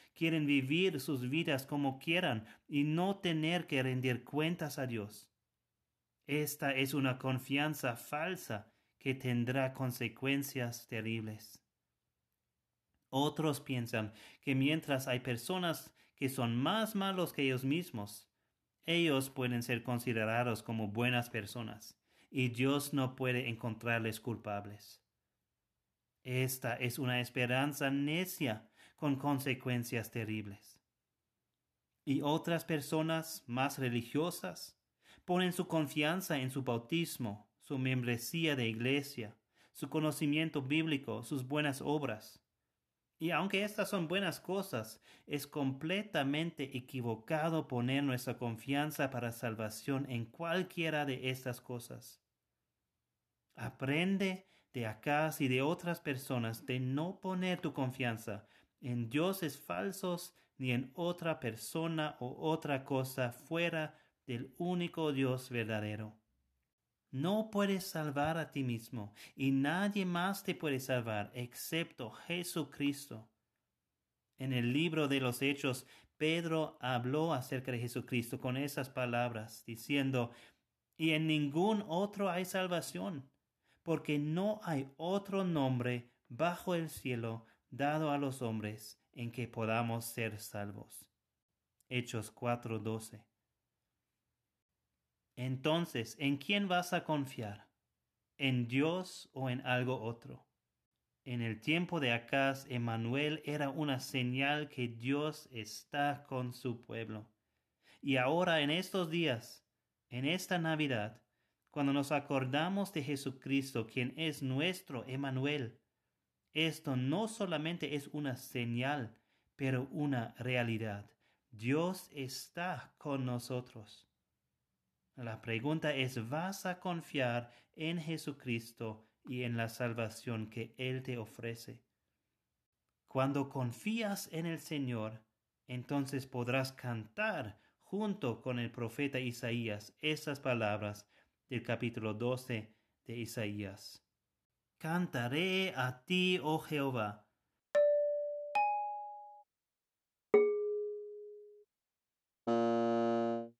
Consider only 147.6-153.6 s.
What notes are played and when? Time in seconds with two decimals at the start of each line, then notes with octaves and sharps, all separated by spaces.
147.75 D5
148.55 G#5
150.34 G#4
152.47 A#2